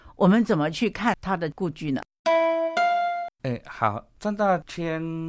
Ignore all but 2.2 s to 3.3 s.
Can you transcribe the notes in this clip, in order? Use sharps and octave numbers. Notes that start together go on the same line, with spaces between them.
E4
F5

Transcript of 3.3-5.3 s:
哎，好，张大千